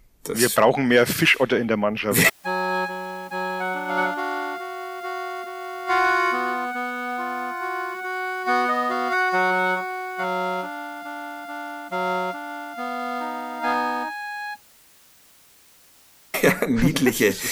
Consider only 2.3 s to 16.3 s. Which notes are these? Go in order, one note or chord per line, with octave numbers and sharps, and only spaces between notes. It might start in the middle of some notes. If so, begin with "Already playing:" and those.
F#3 G#5
F#3
F#3 G#5
F#5
D4
F5
F#5
F5
F#4 F5
F#4
F#4
F#4
F4 F#5
B3
B3
F4
F#4
F#4
B3 F#5
D#5
F#4 F5
F#5
F#3 F#5
F#4
F#3 F5
D4
D4
D4
F#3 F5
D4
B3
D#4
B3 G#5